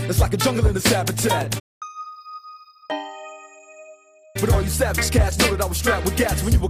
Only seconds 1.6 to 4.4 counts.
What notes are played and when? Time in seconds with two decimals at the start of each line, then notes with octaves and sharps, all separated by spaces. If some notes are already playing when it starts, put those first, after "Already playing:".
1.82 D#6
2.90 D4 G4 D#5 B5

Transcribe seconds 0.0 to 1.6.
It's like a jungle in this habitat.